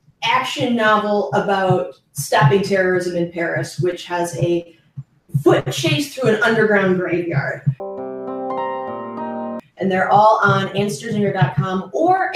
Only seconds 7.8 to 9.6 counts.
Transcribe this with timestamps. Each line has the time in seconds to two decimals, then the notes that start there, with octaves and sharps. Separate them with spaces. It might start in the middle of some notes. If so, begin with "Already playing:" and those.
Already playing: G3 C4
7.97 C3
8.27 C4
8.50 C6
8.57 C4 A#5
8.87 A#2
9.17 D#4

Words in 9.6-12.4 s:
And they're all on AnnSterzinger.com or